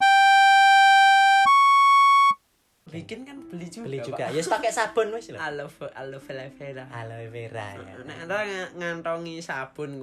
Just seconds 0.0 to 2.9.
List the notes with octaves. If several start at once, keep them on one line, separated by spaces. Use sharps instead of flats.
G5
C#6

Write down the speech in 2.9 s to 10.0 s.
bikin kan beli juga. beli juga ya pakai sabun wis lho Aloe aloe vera. aloe vera ya ora ng- ngantongi sabun